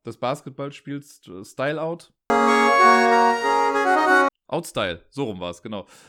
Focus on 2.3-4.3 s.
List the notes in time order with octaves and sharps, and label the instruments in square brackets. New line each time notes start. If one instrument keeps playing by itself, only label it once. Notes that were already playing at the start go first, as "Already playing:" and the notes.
Already playing: [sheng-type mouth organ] A#3 C#4 G#4
C#5 C#6
A#3 F#4
A#4 A#5
C#4 G#4
G#4 G#5
F#4 F#5
D#4 D#5
C#4 F#4 F#5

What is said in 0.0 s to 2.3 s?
Das Basketballspiel Style Out?